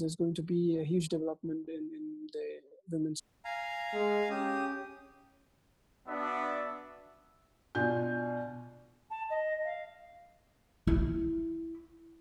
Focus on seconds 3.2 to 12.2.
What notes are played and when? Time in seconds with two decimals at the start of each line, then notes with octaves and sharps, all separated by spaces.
3.45 F5 G#5 A#5
3.93 G#3
4.30 C#4 G4 D#6
6.08 B3 D4 F#4 D5 E5
7.75 B2 D4 F4 G#5 G6
9.10 A5
9.30 D#5
9.64 F5
10.87 E4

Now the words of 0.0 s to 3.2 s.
there's going to be a huge development in, in the women's